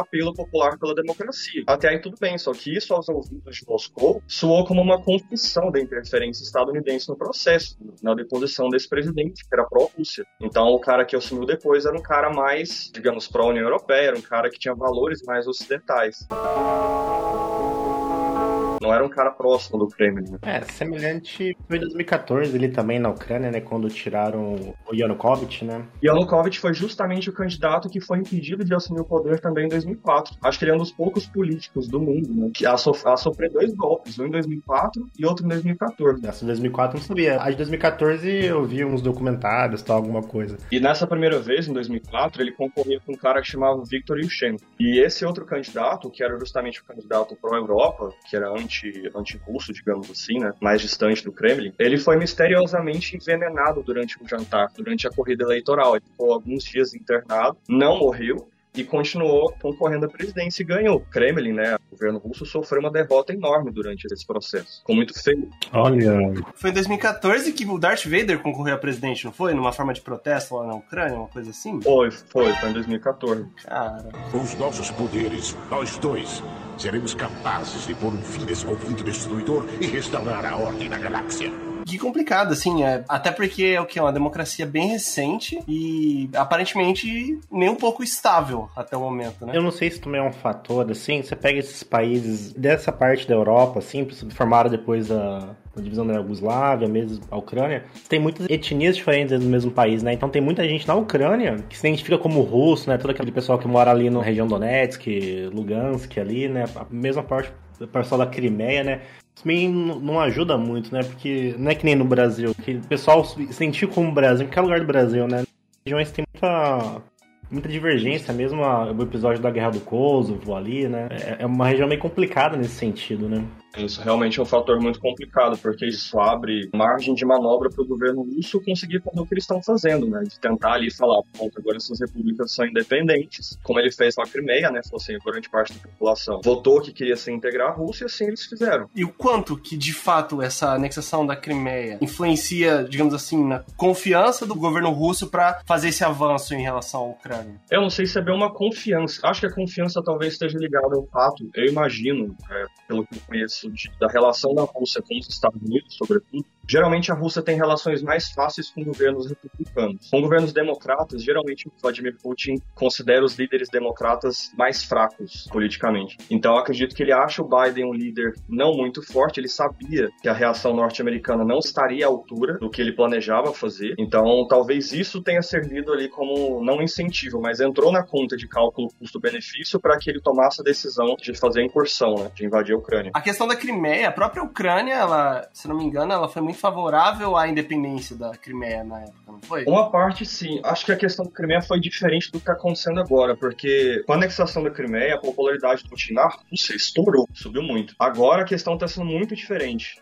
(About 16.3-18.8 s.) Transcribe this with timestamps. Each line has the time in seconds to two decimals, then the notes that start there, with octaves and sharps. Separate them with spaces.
16.31 A3 D5 E5
16.44 D#5 F5
16.56 C#3 D#5 F5
16.69 D5 E5
16.82 C#3
17.07 E3
17.33 A3
17.59 C#3
17.84 C#3
18.10 E3
18.35 A3
18.60 A2